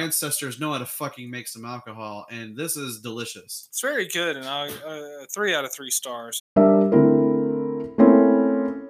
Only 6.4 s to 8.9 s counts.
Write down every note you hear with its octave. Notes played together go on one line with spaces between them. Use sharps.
G3 D4 A#4 E5
D3 A3 C4 E4 A#4
A3 A#3 C4 C#4 E4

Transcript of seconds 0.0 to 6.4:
ancestors know how to fucking make some alcohol, and this is delicious. It's very good, and I uh, three out of three stars.